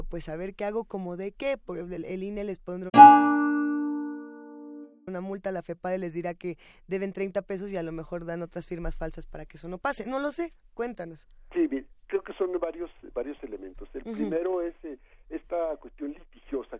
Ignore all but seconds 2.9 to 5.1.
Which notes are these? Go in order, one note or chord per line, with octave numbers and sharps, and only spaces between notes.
A#3 D4 G#5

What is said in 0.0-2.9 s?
pues a ver qué hago como de qué, porque el, INE les pondrá